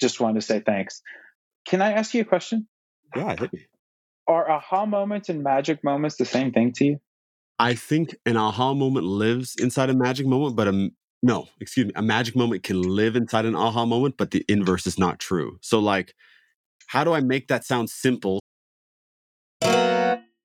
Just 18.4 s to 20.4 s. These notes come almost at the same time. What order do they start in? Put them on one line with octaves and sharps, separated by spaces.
E4 F#3 A#3 F#4 B3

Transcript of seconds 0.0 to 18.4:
Just wanted to say thanks. Can I ask you a question? Yeah, hit me. Are aha moments and magic moments the same thing to you? I think an aha moment lives inside a magic moment, but a no, excuse me, a magic moment can live inside an aha moment, but the inverse is not true. So, like, how do I make that sound simple?